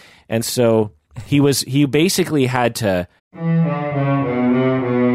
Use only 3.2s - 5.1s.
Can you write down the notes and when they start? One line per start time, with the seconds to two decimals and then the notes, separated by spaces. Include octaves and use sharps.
3.36 E3
3.65 D3
3.94 C#3
4.24 B2
4.52 C3
4.82 B2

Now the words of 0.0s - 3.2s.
And so he was he basically had to